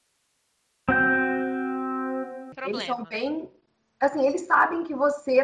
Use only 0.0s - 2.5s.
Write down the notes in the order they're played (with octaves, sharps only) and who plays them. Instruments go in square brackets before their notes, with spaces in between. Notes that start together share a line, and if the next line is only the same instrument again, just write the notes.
[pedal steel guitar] C4 F#4 G6